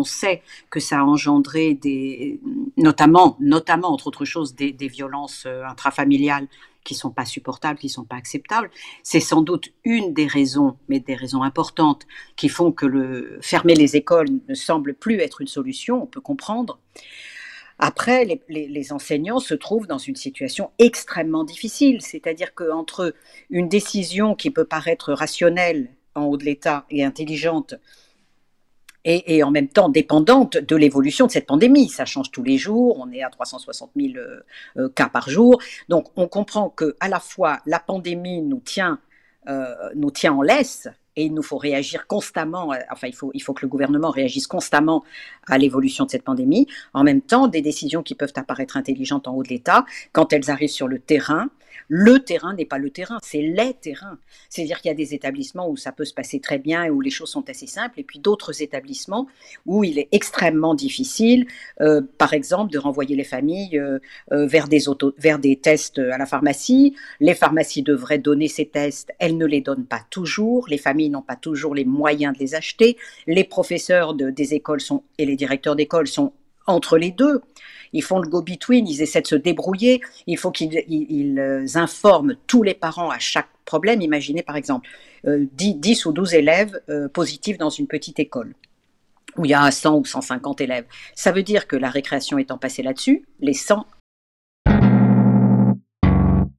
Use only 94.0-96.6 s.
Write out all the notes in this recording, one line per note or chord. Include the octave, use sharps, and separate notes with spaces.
F#1 F2 G#3
B2 G3 G#3
C#2 F#2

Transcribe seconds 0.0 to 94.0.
sait que ça a engendré des, notamment, notamment entre autres choses, des, violences euh, intrafamiliales qui sont pas supportables, qui sont pas acceptables. C'est sans doute une des raisons, mais des raisons importantes, qui font que le fermer les écoles ne semble plus être une solution. On peut comprendre. Après, les, les enseignants se trouvent dans une situation extrêmement difficile, c'est-à-dire qu'entre une décision qui peut paraître rationnelle en haut de l'État et intelligente et, en même temps dépendante de l'évolution de cette pandémie. Ça change tous les jours, on est à 360 000 euh, euh, cas par jour. Donc on comprend que à la fois la pandémie nous tient, euh, nous tient en laisse, et il nous faut réagir constamment, enfin il faut, il faut que le gouvernement réagisse constamment à l'évolution de cette pandémie. En même temps, des décisions qui peuvent apparaître intelligentes en haut de l'État, quand elles arrivent sur le terrain, le terrain n'est pas le terrain, c'est les terrains. C'est-à-dire qu'il y a des établissements où ça peut se passer très bien et où les choses sont assez simples, et puis d'autres établissements où il est extrêmement difficile, euh, par exemple, de renvoyer les familles euh, euh, vers, des tests à la pharmacie. Les pharmacies devraient donner ces tests, elles ne les donnent pas toujours, les familles n'ont pas toujours les moyens de les acheter, les professeurs des écoles sont, et les directeurs d'école sont entre les deux. Ils font le go-between, ils essaient de se débrouiller. Il faut qu'ils euh, informent tous les parents à chaque problème. Imaginez par exemple 10, euh, ou 12 élèves euh, positifs dans une petite école où il y a 100 ou 150 élèves. Ça veut dire que la récréation étant passée là-dessus, les 100